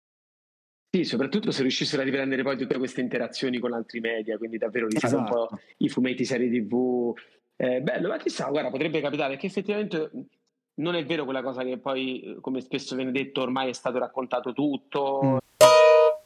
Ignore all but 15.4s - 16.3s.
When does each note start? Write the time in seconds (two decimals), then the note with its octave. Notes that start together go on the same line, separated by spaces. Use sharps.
15.61 A#4 B4 D#5